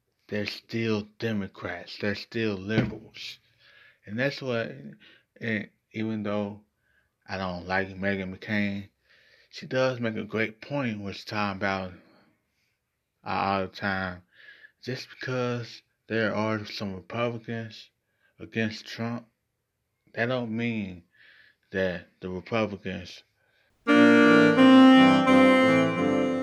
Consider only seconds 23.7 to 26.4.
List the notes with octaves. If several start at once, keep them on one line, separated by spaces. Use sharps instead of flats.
A#2 F3 A#3 D4
A2 E3
A#2 F3 C4
G2 E3
G2 F3 C4
A2
E3
G2 D3 F3 C4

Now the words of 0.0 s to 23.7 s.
they're still Democrats. They're still liberals. And that's what, and even though I don't like Meghan McCain, she does make a great point she's talking about all the time. Just because there are some Republicans against Trump, that don't mean that the Republicans